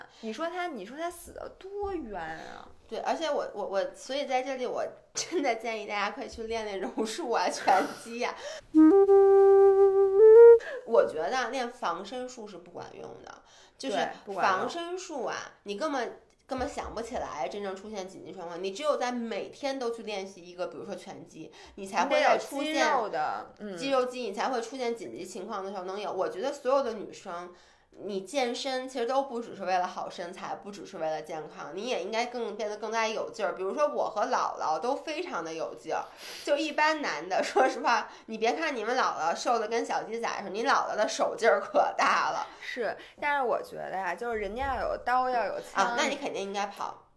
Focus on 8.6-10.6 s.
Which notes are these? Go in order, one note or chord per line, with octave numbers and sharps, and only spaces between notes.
D#4
G4
G4
A4
A#4